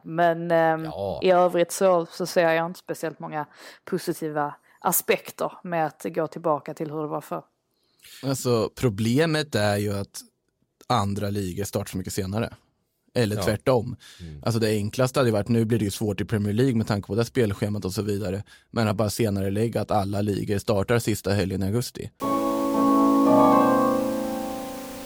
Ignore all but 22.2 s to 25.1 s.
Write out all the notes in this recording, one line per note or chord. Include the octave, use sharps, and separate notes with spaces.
C#3 E3 A3 C#5
C#3 E3 A3
B2 G3 D5
C#5
C5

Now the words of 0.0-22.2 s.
Men ehm, ja. i övrigt så, så ser jag inte speciellt många positiva aspekter med att gå tillbaka till hur det var förr. Alltså problemet är ju att andra ligor startar så mycket senare. Eller ja. tvärtom. Mm. Alltså det enklaste hade varit, nu blir det ju svårt i Premier League med tanke på det spelschemat och så vidare. Men att bara senare lägga att alla ligor startar sista helgen i augusti.